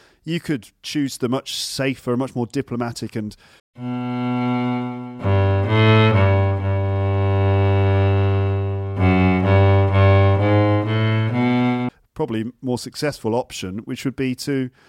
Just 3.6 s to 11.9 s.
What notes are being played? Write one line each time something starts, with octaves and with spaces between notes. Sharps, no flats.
B2
G2
A2
G2
G2
F#2
G2
G2
G#2
A2
B2